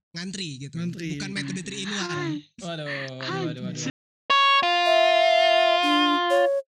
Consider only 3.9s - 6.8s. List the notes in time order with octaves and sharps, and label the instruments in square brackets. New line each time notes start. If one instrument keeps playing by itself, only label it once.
[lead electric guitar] C#5
F4
[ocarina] E5
D4
C#5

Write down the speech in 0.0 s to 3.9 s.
Ngantri gitu. Ngantri. Bukan metode 3 in 1. Waduh, waduh, waduh, waduh,